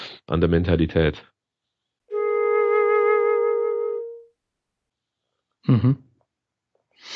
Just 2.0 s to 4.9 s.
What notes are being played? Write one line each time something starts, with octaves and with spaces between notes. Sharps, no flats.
G#4 A#4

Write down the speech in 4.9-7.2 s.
Mhm.